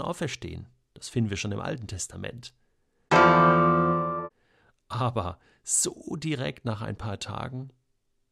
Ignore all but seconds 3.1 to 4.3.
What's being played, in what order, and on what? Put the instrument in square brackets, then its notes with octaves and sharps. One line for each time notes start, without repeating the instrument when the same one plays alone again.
[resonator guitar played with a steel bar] E2 F3 [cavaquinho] A4 C5 D5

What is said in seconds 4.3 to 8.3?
Aber so direkt nach ein paar Tagen,